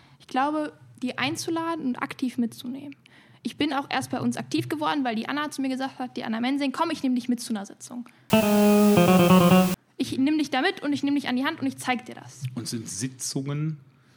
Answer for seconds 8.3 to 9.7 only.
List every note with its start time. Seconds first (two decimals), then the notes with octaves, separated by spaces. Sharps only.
8.33 A3
8.43 G#3
8.97 F3
9.08 F#3
9.19 F3
9.30 F#3
9.40 F3
9.51 F#3